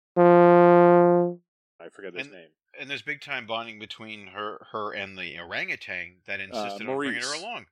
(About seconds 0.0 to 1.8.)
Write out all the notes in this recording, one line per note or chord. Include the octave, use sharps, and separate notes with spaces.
F3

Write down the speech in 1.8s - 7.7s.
I forget his And- name. and there's big time bonding between her her and the orangutan that insisted on bringing Uh, her along.